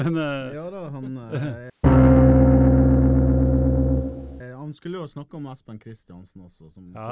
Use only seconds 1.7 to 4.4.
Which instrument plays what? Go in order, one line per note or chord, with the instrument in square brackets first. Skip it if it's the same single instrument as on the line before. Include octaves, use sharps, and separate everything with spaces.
[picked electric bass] C#2 C3